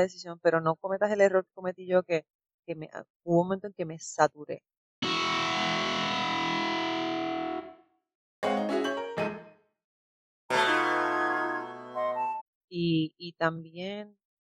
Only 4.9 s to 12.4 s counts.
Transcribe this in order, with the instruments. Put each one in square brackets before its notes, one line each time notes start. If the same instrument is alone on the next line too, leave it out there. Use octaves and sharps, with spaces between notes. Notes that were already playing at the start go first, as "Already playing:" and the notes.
[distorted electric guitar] E4 F#4
[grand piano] G#3 C4 C#5 F5 F#5
D#4
C#4 E4 F#4 G#4
C#5 G6 F#7
A#4
D#1 A#1 G#3 D#4 A4 D#7
[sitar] B2 A3 [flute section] C#5 A5 A#5
[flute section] D#4 F4 G#6
D#5 F#5 C6
A5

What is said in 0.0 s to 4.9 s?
decisión, pero no cometas el error que cometí yo, que, que me, hubo un momento en que me saturé.